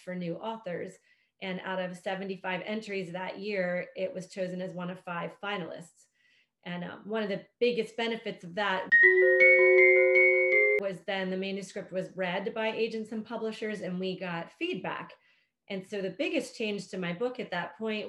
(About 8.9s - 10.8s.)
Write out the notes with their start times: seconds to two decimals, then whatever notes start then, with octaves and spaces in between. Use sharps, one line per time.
8.92 A#6
9.03 F#4 B6
9.22 C5
9.40 C5 C#7
9.59 F#4
9.77 F#4 C7
9.96 C5
10.14 F#4 C#7
10.33 C5
10.52 G#4 C7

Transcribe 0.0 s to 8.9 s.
for new authors. And out of 75 entries that year, it was chosen as one of five finalists. And um, one of the biggest benefits of that